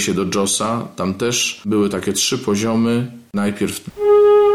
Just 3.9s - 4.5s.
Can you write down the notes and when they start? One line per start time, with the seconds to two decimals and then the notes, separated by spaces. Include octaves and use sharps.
4.01 G#4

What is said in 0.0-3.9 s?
się do JOSa. Tam też były takie trzy poziomy. Najpierw